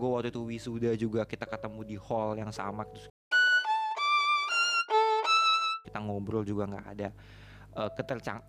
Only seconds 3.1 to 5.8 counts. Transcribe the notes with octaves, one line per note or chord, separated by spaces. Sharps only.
F#6
A5
D6
F6
A4
E6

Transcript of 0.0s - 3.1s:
gue waktu itu wisuda juga kita ketemu di hall yang sama terus